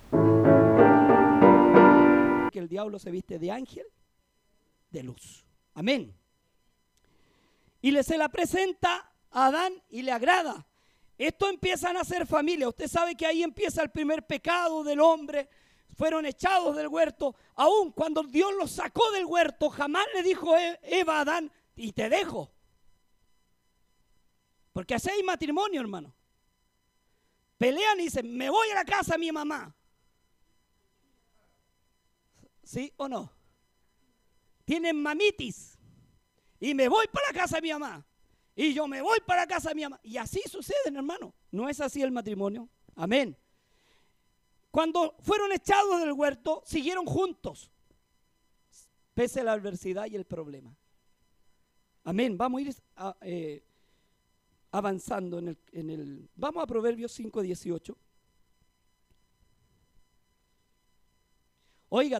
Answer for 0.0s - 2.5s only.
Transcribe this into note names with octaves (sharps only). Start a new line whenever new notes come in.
A2 E3 A3 C#4 E4
A2 E3 A3 C#4 E4
A#3 D4 G4 A#4
A#3 D4 G4 A#4
G3 B3 D4 F4 A#4
G3 B3 D4 F4 A#4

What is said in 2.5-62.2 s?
que el diablo se viste de ángel de luz. Amén. Y le se la presenta Adán y le agrada. Esto empiezan a ser familia. Usted sabe que ahí empieza el primer pecado del hombre. Fueron echados del huerto. Aún cuando Dios los sacó del huerto, jamás le dijo e-, Eva a Adán, y te dejo. Porque así hay matrimonio, hermano. Pelean y dicen, me voy a la casa de mi mamá. ¿Sí o no? tienen mamitis. Y me voy para la casa de mi mamá. Y yo me voy para casa mi mamá. Y así sucede, hermano. No es así el matrimonio. Amén. Cuando fueron echados del huerto, siguieron juntos. Pese a la adversidad y el problema. Amén. Vamos a ir eh, avanzando en el... Vamos a Proverbios 5, 18. Oiga,